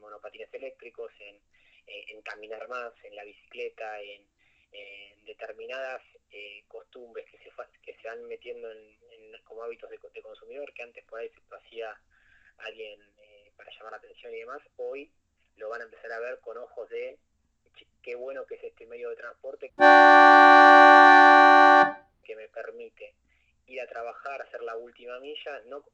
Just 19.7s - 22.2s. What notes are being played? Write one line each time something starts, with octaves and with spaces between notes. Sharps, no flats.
D4 F#4 D5 G5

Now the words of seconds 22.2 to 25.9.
que me permite ir a trabajar, hacer la última milla, no,